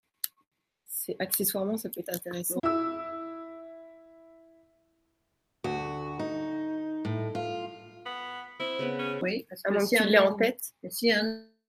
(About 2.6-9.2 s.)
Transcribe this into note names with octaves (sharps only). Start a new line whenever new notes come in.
E4 E6
D2 F#4
D#4
A2
F4
B3
C4 E4
C#3 B3 B4
C#4